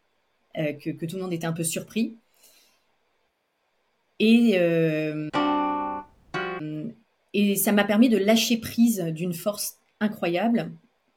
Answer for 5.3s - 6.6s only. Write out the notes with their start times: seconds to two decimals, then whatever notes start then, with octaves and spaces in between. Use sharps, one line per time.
5.33 G2 C4 D4 F#4
6.34 F3 G3 F#4